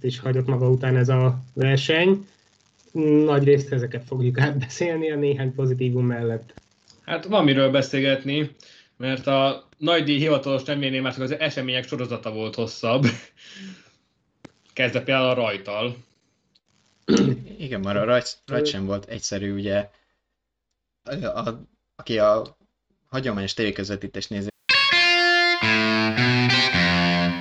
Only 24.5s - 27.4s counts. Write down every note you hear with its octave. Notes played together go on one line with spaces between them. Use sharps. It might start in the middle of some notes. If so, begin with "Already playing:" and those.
C5 C#5
F4
A2
B2
G4 C5
F2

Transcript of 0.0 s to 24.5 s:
is hagyott maga után ez a verseny. Nagy részt ezeket fogjuk átbeszélni a néhány pozitívum mellett. Hát van miről beszélgetni, mert a nagy díj hivatalos nem már csak az események sorozata volt hosszabb. Kezdve például a rajtal. Igen, már a rajt, rajt sem volt egyszerű, ugye. A, a, aki a hagyományos tévéközvetítést nézi,